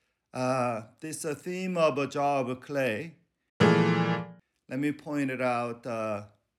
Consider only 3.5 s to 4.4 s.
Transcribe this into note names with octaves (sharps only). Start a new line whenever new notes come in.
A#2 E3 F3 G#3 A3